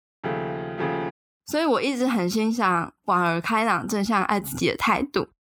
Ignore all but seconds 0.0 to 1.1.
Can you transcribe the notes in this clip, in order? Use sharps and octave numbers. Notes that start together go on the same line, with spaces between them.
D#2 C#3 F3 A3
D#2 C#3 F3 A3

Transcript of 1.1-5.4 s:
所以我一直很欣赏婉儿开朗、正向、爱自己的态度。